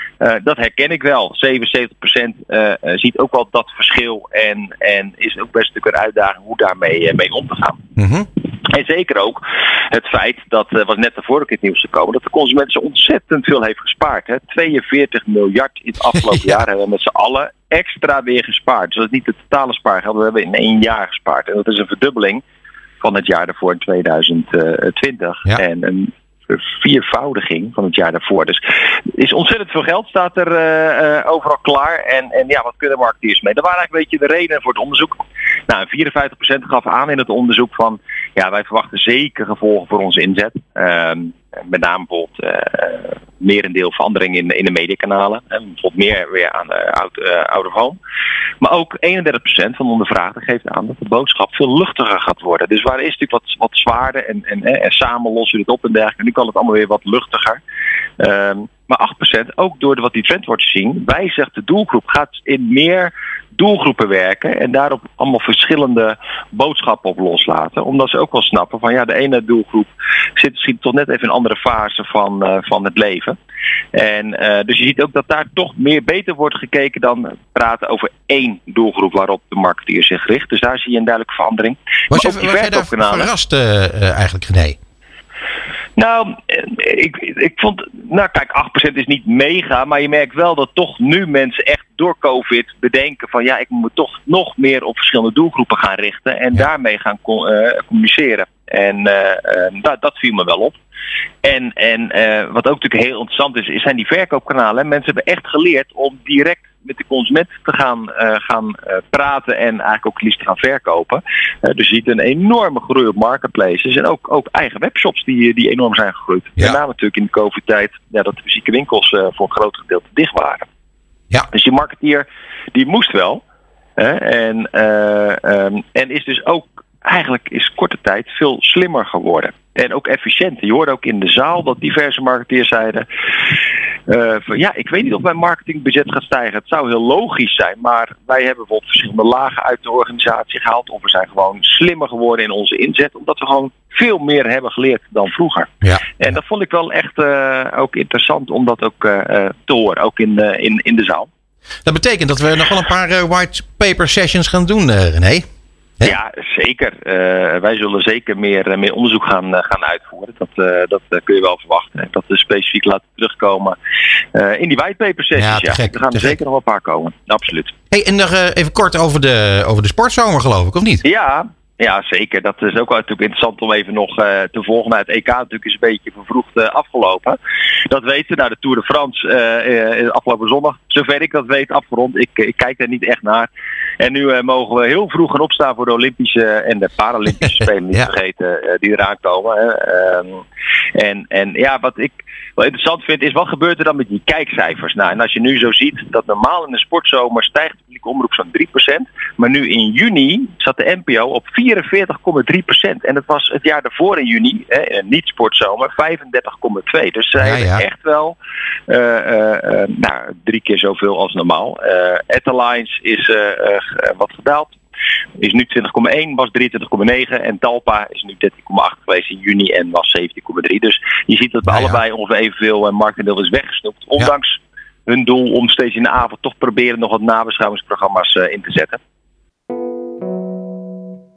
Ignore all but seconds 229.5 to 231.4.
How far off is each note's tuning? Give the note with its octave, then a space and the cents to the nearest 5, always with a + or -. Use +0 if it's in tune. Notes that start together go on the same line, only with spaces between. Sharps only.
B3 +0 F4 -15 A4 +0
F#3 +0 B4 +10 E5 -40